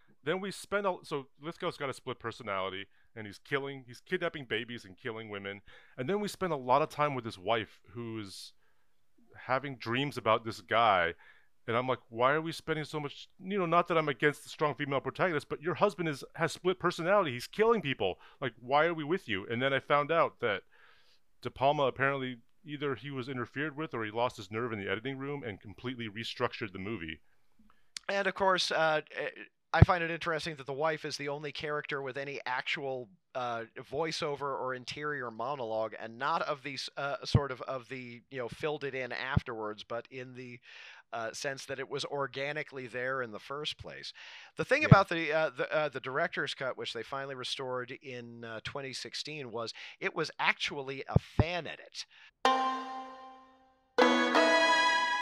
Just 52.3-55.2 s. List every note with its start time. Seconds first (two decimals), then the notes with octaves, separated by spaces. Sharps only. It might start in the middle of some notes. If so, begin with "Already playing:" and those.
52.45 C4
53.98 B3 E4 B4 C#5
54.35 D#4 D#5 E5 G#5 B5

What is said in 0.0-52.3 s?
then we spend a, so Lithgow's got a split personality, and he's killing, he's kidnapping babies and killing women, and then we spend a lot of time with his wife who's having dreams about this guy. And I'm like, why are we spending so much? You know, not that I'm against the strong female protagonist, but your husband is has split personality. He's killing people. Like, why are we with you? And then I found out that De Palma apparently either he was interfered with or he lost his nerve in the editing room and completely restructured the movie. and of course, uh, I find it interesting that the wife is the only character with any actual uh, voiceover or interior monologue, and not of these uh, sort of of the you know filled it in afterwards, but in the uh, sense that it was organically there in the first place. The thing Yeah. about the uh, the uh, the director's cut, which they finally restored in uh, 2016, was it was actually a fan edit.